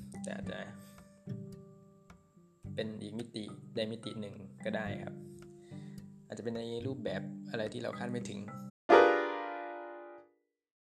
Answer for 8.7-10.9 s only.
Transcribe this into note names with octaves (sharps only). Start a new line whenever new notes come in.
D4 F4 G4 G#4 A#4 B4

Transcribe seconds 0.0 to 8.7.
แต่อาจจะเป็นอีกมิติได้มิติหนึ่งก็ได้ครับอาจจะเป็นในรูปแบบอะไรที่เราคาดไม่ถึง